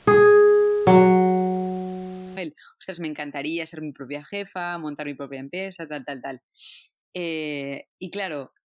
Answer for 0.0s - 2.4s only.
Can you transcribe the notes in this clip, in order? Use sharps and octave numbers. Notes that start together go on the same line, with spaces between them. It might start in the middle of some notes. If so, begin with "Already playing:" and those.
G#4
F#3